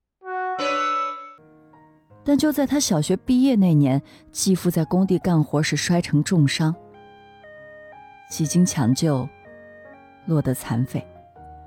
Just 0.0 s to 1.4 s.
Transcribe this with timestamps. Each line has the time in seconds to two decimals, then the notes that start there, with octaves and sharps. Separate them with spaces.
0.24 F#4
0.58 D4 B4 C#5 E6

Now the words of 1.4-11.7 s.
但就在他小学毕业那年，继父在工地干活时摔成重伤，几经抢救，落得残废，